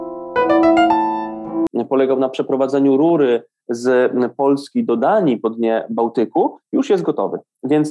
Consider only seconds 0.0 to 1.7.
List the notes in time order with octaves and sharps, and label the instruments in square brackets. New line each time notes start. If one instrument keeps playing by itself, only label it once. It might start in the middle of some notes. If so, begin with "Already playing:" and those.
Already playing: [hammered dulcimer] F3 C4 E4
[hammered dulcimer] A2 E3 B3 [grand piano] B4
[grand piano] D5
E5
F5
A5
[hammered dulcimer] E3 G3 C4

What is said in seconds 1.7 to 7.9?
polegał na przeprowadzeniu rury z Polski do Danii po dnie Bałtyku, już jest gotowy, więc